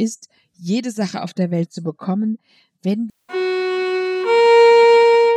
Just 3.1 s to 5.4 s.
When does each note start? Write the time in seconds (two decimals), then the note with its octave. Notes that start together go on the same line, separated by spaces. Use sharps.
3.31 F#4
4.26 A#4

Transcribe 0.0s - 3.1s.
ist, jede Sache auf der Welt zu bekommen, wenn